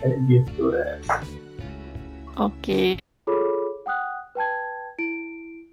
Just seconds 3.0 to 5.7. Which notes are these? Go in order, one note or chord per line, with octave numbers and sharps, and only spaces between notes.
F4 G#4 A4 C#5 B5 D6
F#5 G5 D#6 F#6
B4 G5 A5 G#6
E4 D7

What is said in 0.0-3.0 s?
kayak gitu guys. Oke,